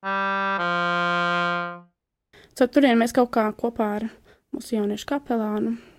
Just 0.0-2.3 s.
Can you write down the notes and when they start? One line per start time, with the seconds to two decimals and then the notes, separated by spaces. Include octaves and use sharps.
0.04 G3
0.59 F3